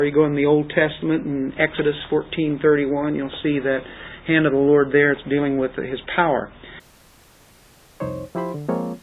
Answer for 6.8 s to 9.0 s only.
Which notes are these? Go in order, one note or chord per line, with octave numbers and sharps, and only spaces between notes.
C2 F2 D#4 C5 C#5
F3 E4 G4 C5 B5 C6
D3
F3 G#3 A#3 C4 F4 C#5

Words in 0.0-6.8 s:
You go in the Old Testament in Exodus 14:31, you'll see that hand of the Lord there. It's dealing with His power,